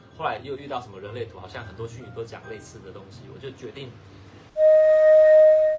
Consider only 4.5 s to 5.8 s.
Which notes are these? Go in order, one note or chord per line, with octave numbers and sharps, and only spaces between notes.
D#5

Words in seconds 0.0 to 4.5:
后来又遇到什么人类图，好像很多虚拟都讲类似的东西，我就决定，